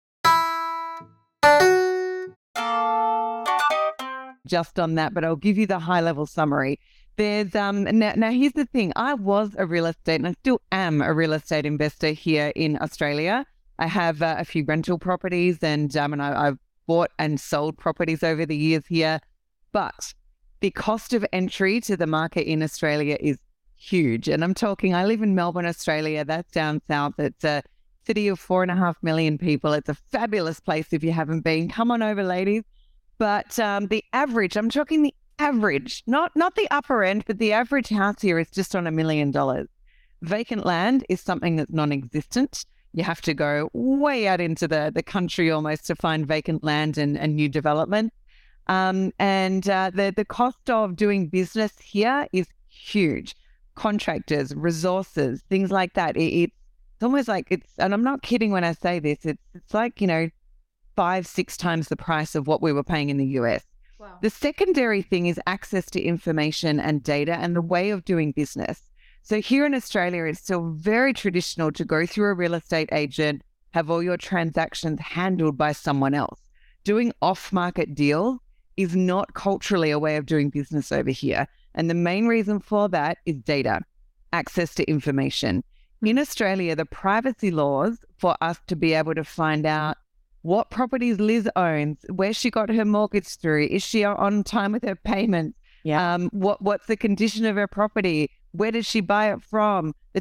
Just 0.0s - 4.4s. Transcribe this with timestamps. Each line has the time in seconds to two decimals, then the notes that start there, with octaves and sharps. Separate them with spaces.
0.25 E4
1.43 D4
1.60 F#4
2.56 A#3 A4 F5
3.46 D4 F#4
3.59 A5 D6 F#6
3.70 D#4 G4 D#5
3.99 C4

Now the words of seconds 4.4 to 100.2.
just on that, but I'll give you the high level summary. There's um now, now here's the thing. I was a real estate and I still am a real estate investor here in Australia. I have uh, a few rental properties and um and I, I've bought and sold properties over the years here, but the cost of entry to the market in Australia is huge. And I'm talking. I live in Melbourne, Australia. That's down south. It's a city of four and a half million people. It's a fabulous place if you haven't been. Come on over, ladies. But um, the average, I'm talking the average, not not the upper end, but the average house here is just on a million dollars. Vacant land is something that's non-existent. You have to go way out into the, the country almost to find vacant land and, and new development. Um, and uh, the, the cost of doing business here is huge. Contractors, resources, things like that. It, it's almost like it's, and I'm not kidding when I say this, it's, it's like, you know, five, six times the price of what we were paying in the US. Wow. The secondary thing is access to information and data and the way of doing business. So here in Australia, it's still very traditional to go through a real estate agent, have all your transactions handled by someone else. Doing off market deal is not culturally a way of doing business over here. And the main reason for that is data, access to information. In Australia, the privacy laws for us to be able to find out what properties Liz owns, where she got her mortgage through, is she on time with her payments? Yeah. Um, what what's the condition of her property? Where did she buy it from? The